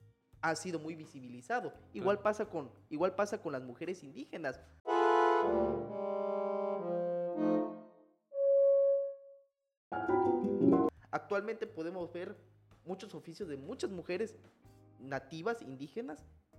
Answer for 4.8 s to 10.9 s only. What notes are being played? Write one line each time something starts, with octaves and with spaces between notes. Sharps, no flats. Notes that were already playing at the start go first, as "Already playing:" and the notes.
F4 G#4 A4 B4 E5 F#5
D2 A#2 G3
G3 G#3
F3
F3 A3 D#4
C#5
F#5 G#5 F6
F#4 G5 A#5 B5
B3 F4
G3
B2 F3 C#4 E4 G4
A#4 E5 F#5 C6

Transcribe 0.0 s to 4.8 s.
ha sido muy visibilizado. Igual, pasa con, igual pasa con las mujeres indígenas.